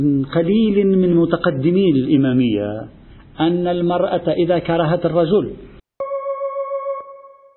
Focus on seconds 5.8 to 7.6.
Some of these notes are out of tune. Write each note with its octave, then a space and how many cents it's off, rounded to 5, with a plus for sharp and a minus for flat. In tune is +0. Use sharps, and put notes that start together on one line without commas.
C#5 -10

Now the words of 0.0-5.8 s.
قليل من متقدمي الإمامية أن المرأة إذا كرهت الرجل